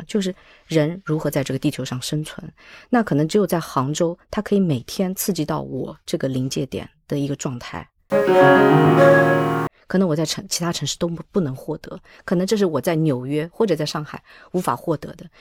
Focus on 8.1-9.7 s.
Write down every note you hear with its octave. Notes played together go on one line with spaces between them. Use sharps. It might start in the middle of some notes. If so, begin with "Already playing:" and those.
G#3 C#5
F#3
C#5
C#3
G#3
D#3
A#2
C#5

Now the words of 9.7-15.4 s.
可能我在城其他城市都不不能获得。可能这是我在纽约或者在上海无法获得的。